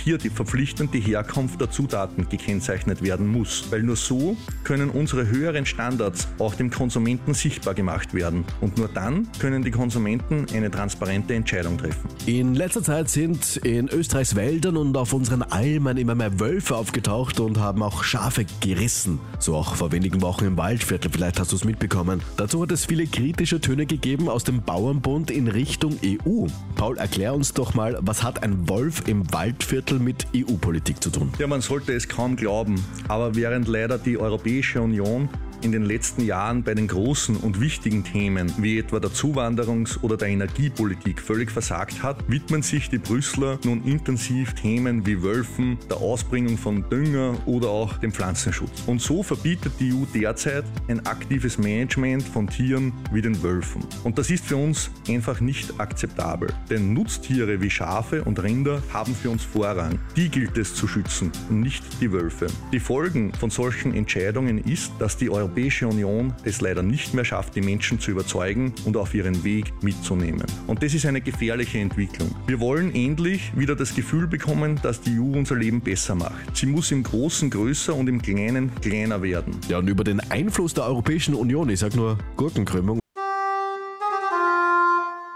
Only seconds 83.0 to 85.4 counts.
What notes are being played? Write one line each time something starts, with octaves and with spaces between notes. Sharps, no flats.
G4
G#4
G4
G4
F4